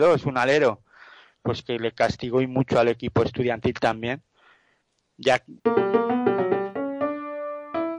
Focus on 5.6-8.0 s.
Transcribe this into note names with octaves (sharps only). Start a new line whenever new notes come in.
A#3
G3
A#3
B3
G3
F#3
G3
C#4
D4
E4